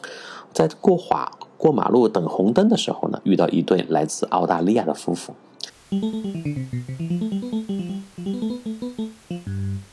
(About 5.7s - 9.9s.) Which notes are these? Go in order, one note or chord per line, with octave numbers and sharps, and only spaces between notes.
G3
A3
A3
G3
E3
D3
C3
B2
C3
E3
F3
A3
G3
B3
A3
G3
F3
G3
F3
G3
B3
A3
B3
A3
B3
A3
F3
G2